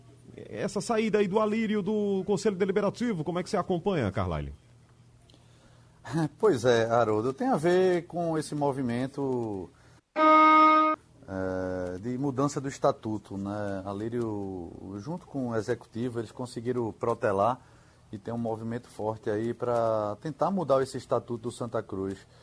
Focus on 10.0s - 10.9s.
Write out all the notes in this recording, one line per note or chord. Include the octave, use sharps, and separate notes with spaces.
D#4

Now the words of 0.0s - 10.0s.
Essa saída aí do alírio do Conselho Deliberativo, como é que você acompanha, Carlyle? Pois é, Haroldo, tem a ver com esse movimento